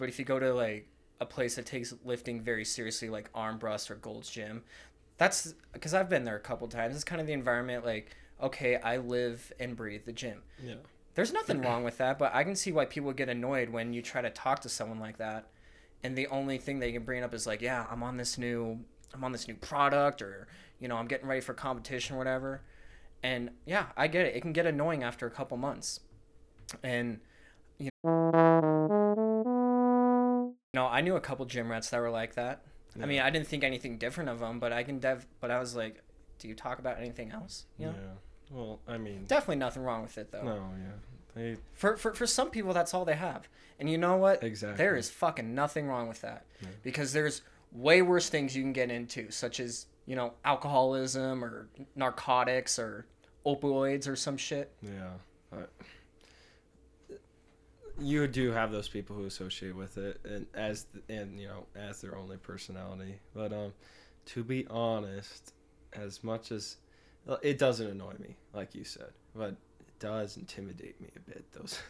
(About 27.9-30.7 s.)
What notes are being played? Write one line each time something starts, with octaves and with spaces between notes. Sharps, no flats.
E3
E3
D#3
G#3
A3
B3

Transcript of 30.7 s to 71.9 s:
know, I knew a couple gym rats that were like that. I mean, I didn't think anything different of them, but I can dev. But I was like, do you talk about anything else? You know, Yeah. Well, I mean, definitely nothing wrong with it though. no, yeah. They For, for for some people, that's all they have. And you know what? Exactly. There is fucking nothing wrong with that, Yeah. because there's way worse things you can get into, such as you know alcoholism or narcotics or opioids or some shit. Yeah. I, you do have those people who associate with it and as and you know as their only personality. But um to be honest, as much as it doesn't annoy me like you said, but it does intimidate me a bit those